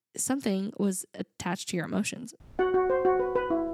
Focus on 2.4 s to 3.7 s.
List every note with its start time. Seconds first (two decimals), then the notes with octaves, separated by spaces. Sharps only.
2.59 F#4 F#5
2.74 F#4
2.90 C5
3.05 F#4
3.20 B4
3.35 B4
3.50 E4